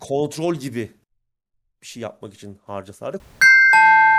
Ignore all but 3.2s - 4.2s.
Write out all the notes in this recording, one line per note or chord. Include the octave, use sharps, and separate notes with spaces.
G6 C7
A5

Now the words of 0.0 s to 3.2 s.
kontrol gibi bir şey yapmak için harcasalar.